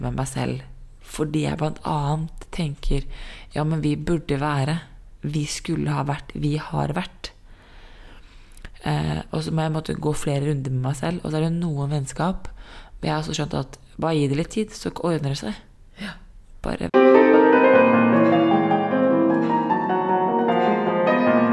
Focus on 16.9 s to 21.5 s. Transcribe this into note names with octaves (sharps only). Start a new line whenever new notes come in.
C4 G4
D#4 A4
D#4 A#4
C4 B4
C5
A#2 B4
A#2
E3 C#5
E3 F5
G#3 G5
G#3 G5
C4
E3
A#3 G#5
D#4 A#5
F#3 A5
F#3 F#5
F#3
A#3
F#5
F3 F5
G#3
F3
B3 D#5
A#2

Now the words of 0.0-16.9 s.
med meg selv. Fordi jeg blant annet tenker ja, men vi burde være. Vi skulle ha vært. Vi har vært. Eh, og så må jeg måtte gå flere runder med meg selv. Og så er det noen vennskap hvor jeg har også skjønt at bare gi det litt tid, så ordner det seg. Bare